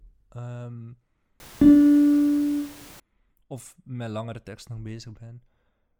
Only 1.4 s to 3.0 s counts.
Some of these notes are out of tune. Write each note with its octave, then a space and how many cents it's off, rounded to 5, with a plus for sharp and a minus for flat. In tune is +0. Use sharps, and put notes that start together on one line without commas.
D4 -15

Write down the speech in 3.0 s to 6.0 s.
of met langere tekst nog bezig ben.